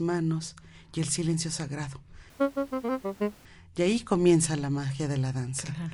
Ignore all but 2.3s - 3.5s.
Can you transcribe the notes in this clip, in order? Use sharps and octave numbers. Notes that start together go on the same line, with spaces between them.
C#4
C#4
C4
A#3
C4
G3
G#3